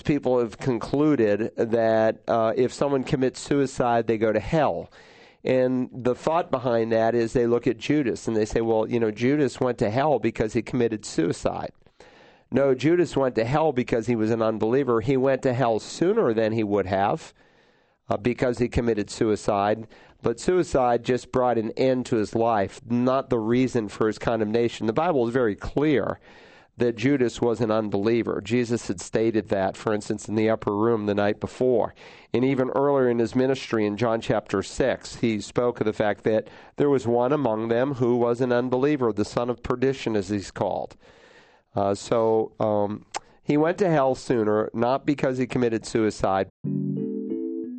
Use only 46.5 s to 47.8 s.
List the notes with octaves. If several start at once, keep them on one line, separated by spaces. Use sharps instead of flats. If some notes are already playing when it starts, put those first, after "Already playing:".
D3 G3 A#3 C#4 F#4
G#3 B3 D4 F#4 A4
C4 E4 A4
B3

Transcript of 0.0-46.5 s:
people have concluded that uh, if someone commits suicide, they go to hell. And the thought behind that is they look at Judas and they say, well, you know, Judas went to hell because he committed suicide. No, Judas went to hell because he was an unbeliever. He went to hell sooner than he would have uh, because he committed suicide. But suicide just brought an end to his life, not the reason for his condemnation. The Bible is very clear that Judas was an unbeliever. Jesus had stated that, for instance, in the upper room the night before. And even earlier in his ministry in John chapter 6, he spoke of the fact that there was one among them who was an unbeliever, the son of perdition, as he's called. Uh, so um, he went to hell sooner, not because he committed suicide,